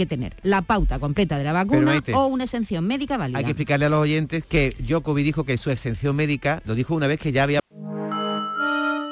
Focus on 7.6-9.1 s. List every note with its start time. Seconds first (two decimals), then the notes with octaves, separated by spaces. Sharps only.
7.73 D#3 G#3
8.12 E6
8.56 D4 D#5 F6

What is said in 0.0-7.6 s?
que tener la pauta completa de la vacuna Maite, o una exención médica válida. Hay que explicarle a los oyentes que Djokovic dijo que su exención médica, lo dijo una vez que ya había